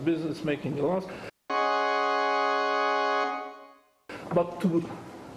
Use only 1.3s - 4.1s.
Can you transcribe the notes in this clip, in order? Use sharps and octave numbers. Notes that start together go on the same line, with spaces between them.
C#4 G#4 D#5 F#5 C6 C#6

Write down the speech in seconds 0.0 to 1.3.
business making a loss,